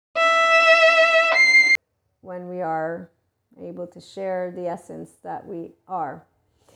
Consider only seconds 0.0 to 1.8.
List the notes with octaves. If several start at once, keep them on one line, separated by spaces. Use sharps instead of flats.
E5
C7